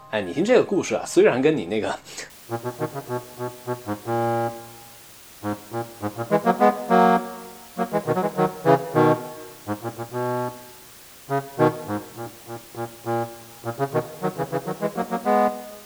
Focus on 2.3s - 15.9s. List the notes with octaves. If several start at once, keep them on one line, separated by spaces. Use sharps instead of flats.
A#2
B2
B2 D#3
C#3
B2
B2
B2
G#2
A#2
G#2
A#2
G#2
A#2
E3 G#3
F#3 A#3
G#3 B3
F#3 A#3
F#3 A#3
E3 G#3
B2 D#3
F#3
E3 G#3
D#3 F#3
C#3 E3
B2 D#3
G#2
A#2
A#2
B2
C#3
B2 D#3
G#2
A#2
A#2
A#2
A#2
A#2
C#3
B2 D#3
D#3 F#3
C#3 E3
C#3 E3
D#3 F#3
E3 G#3
F#3 A#3
F#3 A#3
G#3 B3